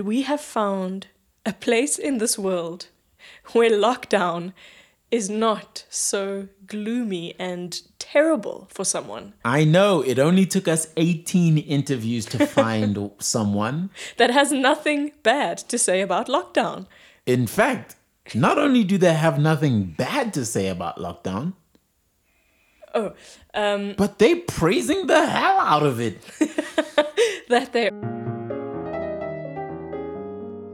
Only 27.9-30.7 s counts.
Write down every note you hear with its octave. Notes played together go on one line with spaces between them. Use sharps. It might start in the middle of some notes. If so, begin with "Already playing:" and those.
Already playing: G#3
A#2
A#2
C#4 G#4
E2
D#5
E5
G3 D#5
D#3 E5
C#4
G4
E2
C#4 G#4
G2
A#3